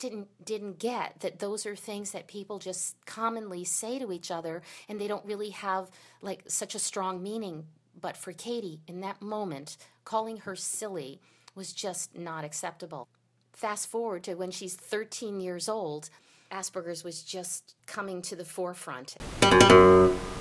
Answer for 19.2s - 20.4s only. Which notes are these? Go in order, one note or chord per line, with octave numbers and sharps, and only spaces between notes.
G3
F#2
G3
F#2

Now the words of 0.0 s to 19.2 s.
didn't didn't get that those are things that people just commonly say to each other, and they don't really have like such a strong meaning. But for Katie, in that moment, calling her silly was just not acceptable. Fast forward to when she's 13 years old, Asperger's was just coming to the forefront